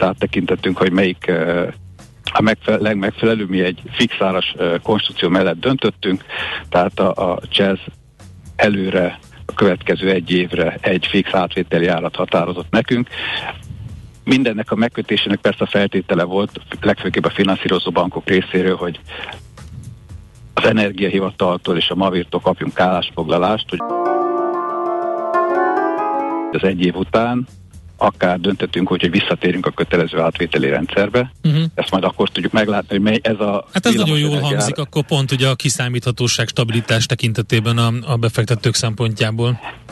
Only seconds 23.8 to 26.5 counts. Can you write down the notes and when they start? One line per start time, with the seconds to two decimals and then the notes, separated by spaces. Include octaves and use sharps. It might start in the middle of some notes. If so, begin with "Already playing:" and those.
Already playing: A#3 D4
23.89 F3
24.05 D4 F#4
24.21 D4
24.38 A3
24.53 F4
24.69 A3
24.86 A3
25.02 A3
25.18 A3
25.34 G#3 F4
25.50 C#4
25.55 F#4
25.66 E4
25.77 G4
25.82 E4
25.97 G#3 G#4
26.14 C#4
26.19 A4
26.30 E4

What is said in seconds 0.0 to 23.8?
áttekintettünk, hogy melyik eh, a megfe- legmegfelelőbb, mi egy fixáras uh, konstrukció mellett döntöttünk, tehát a, a Chess előre a következő egy évre egy fix átvételi árat határozott nekünk. Mindennek a megkötésének persze a feltétele volt, legfőképp a finanszírozó bankok részéről, hogy az energiahivataltól és a Mavirtól kapjunk állásfoglalást, hogy